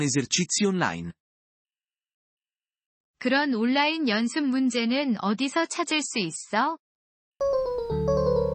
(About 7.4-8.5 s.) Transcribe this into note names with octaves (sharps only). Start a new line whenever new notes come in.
C#5
C5
B4
A#4
D2 D3 F#3 A4
C#5
C5
B4
A#4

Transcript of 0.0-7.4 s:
esercizi online. 그런 온라인 연습 문제는 어디서 찾을 수 있어?